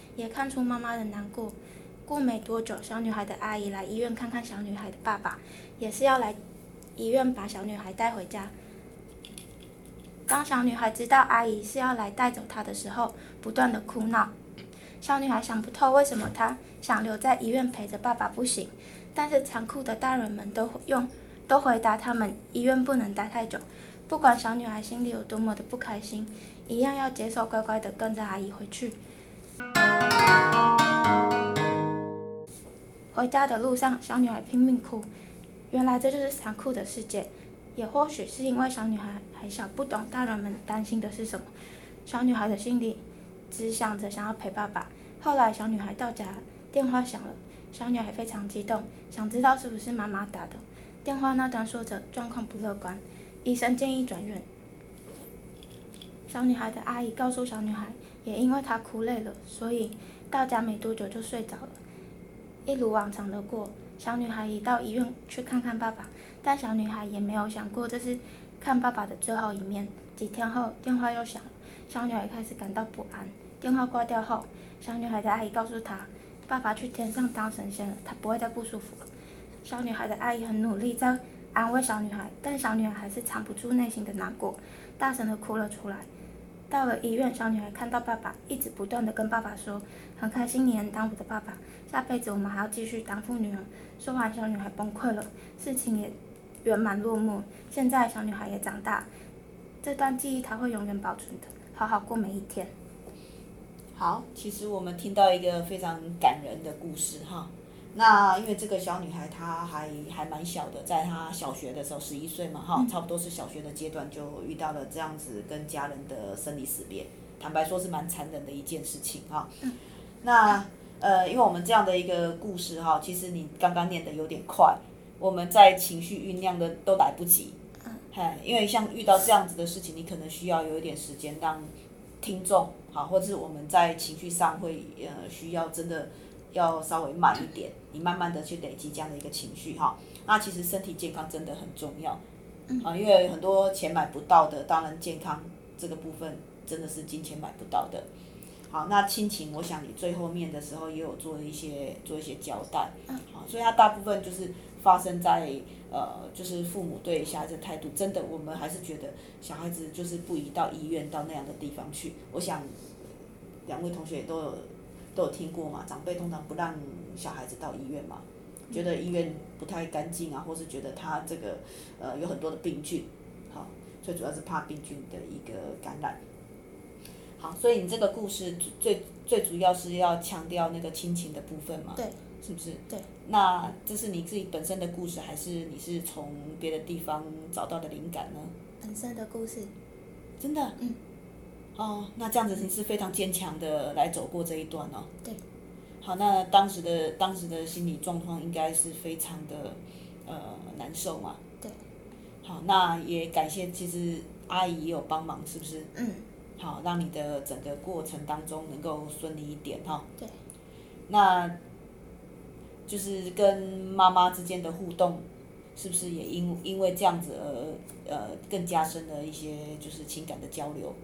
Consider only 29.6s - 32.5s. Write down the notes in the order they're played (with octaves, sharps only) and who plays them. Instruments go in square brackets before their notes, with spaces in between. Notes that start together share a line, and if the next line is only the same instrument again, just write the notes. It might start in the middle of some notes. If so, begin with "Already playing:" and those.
Already playing: [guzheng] B3
G#3 F4
B3
A#4
G#4
D#3 F#4
A#3
A#3 D#4
G#2
B3
D#3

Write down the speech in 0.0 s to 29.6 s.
也看出妈妈的难过。过没多久，小女孩的阿姨来医院看看小女孩的爸爸，也是要来医院把小女孩带回家。当小女孩知道阿姨是要来带走她的时候，不断的哭闹。小女孩想不透为什么她想留在医院陪着爸爸不行，但是残酷的大人们都用都回答他们医院不能待太久。不管小女孩心里有多么的不开心，一样要接受乖乖的跟着阿姨回去。